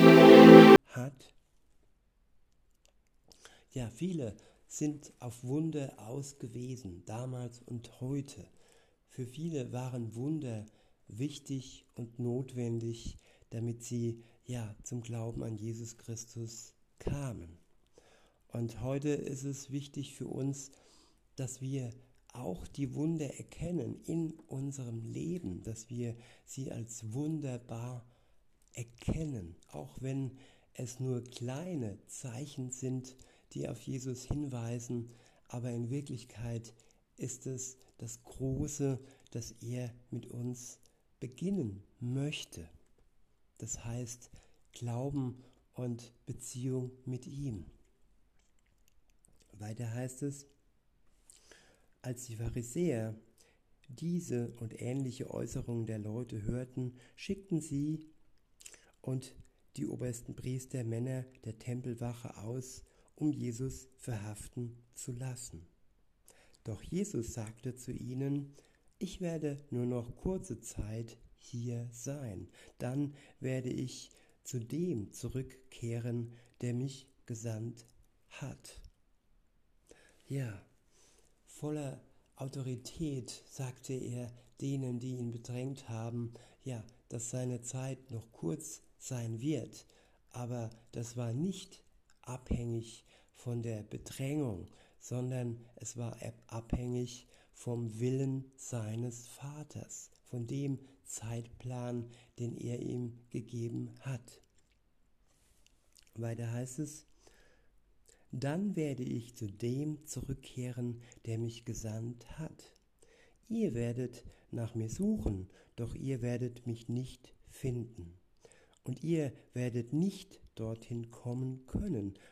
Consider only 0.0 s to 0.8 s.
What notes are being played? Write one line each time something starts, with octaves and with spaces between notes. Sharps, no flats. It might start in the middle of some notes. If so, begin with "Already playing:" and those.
Already playing: E3 A3 C4 G4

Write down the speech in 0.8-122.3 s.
hat? Ja, viele sind auf Wunder ausgewiesen, damals und heute. Für viele waren Wunder wichtig und notwendig, damit sie ja zum Glauben an Jesus Christus kamen. Und heute ist es wichtig für uns, dass wir auch die Wunder erkennen in unserem Leben, dass wir sie als wunderbar erkennen, auch wenn es nur kleine Zeichen sind, die auf Jesus hinweisen, aber in Wirklichkeit ist es das Große, das er mit uns beginnen möchte. Das heißt Glauben und Beziehung mit ihm. Weiter heißt es, als die Pharisäer diese und ähnliche Äußerungen der Leute hörten, schickten sie und die obersten Priester Männer der Tempelwache aus, um Jesus verhaften zu lassen. Doch Jesus sagte zu ihnen, ich werde nur noch kurze Zeit hier sein, dann werde ich zu dem zurückkehren, der mich gesandt hat. Ja, Voller Autorität sagte er denen, die ihn bedrängt haben, ja, dass seine Zeit noch kurz sein wird, aber das war nicht abhängig von der Bedrängung, sondern es war abhängig vom Willen seines Vaters, von dem Zeitplan, den er ihm gegeben hat. Weiter heißt es, dann werde ich zu dem zurückkehren, der mich gesandt hat. Ihr werdet nach mir suchen, doch ihr werdet mich nicht finden. Und ihr werdet nicht dorthin kommen können,